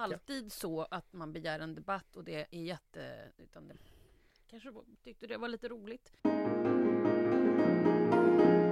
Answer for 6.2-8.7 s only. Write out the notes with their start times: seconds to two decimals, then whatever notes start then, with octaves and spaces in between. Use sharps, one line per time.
6.25 G#3 D#4
6.45 A#2
6.65 A#2 C4
6.85 G#3
7.05 A#2 D#4
7.25 A#2
7.32 C4
7.45 G#3
7.58 D#4
7.65 F3
7.85 A#2 D#4 G#4
8.05 A#2
8.11 F4 A#4
8.25 G#3
8.38 D#4 G#4
8.44 F3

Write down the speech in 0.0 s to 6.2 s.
alltid så att man begär en debatt och det är jätte... Utan det, kanske tyckte det var lite roligt.